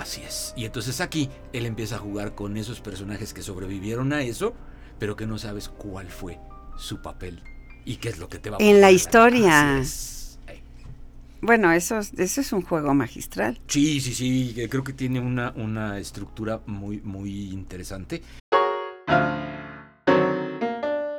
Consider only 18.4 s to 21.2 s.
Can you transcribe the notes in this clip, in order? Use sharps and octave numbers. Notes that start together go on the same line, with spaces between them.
F#4 G#4 A#4 C#5 C#6
A1 D2 F3 F5
D3 D#3 F#3 C4 C#5
A#3
D4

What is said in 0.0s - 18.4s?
Así es. Y entonces aquí él empieza a jugar con esos personajes que sobrevivieron a eso, pero que no sabes cuál fue su papel y qué es lo que te va a En la historia. Bueno, eso, eso es un juego magistral. Sí, sí, sí, creo que tiene una, una estructura muy, muy interesante.